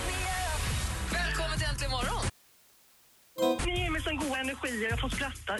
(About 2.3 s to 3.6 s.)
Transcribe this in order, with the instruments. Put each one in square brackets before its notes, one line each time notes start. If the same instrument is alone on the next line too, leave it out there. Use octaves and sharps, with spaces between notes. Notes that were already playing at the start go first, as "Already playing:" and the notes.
[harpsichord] B3 C6 [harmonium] E4 C5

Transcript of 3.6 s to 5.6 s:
Ni ger mig sån god energi, jag får skratta.